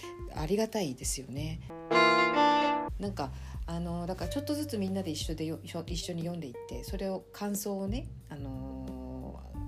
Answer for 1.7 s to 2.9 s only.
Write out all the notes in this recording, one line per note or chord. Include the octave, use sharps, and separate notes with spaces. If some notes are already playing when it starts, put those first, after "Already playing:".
Already playing: E3
E3 A#3 E4 F4
D4